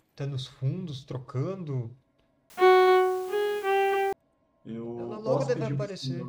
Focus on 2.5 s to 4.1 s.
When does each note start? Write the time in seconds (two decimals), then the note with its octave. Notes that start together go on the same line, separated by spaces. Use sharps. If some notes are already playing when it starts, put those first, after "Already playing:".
2.59 F#4
3.29 G#4
3.65 G4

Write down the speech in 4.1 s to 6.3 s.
Eu Ela logo deve aparecer.